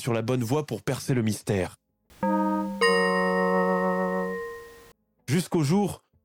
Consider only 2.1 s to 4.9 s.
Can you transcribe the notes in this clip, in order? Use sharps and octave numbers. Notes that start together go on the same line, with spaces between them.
G3 D#4
F#3 A#4 C6 A#6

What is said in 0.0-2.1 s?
sur la bonne voie pour percer le mystère.